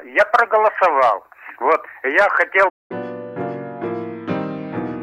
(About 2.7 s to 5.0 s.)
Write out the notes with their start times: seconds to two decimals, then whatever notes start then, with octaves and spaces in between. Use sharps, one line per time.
2.90 A#2 F#3 B3 D4
3.36 C#3 F#3 A#3 D4 F4
3.81 A2 F3 A#3
4.28 D#3 G3 C4 D#4
4.73 E2 B2 F#3 A#3 D#4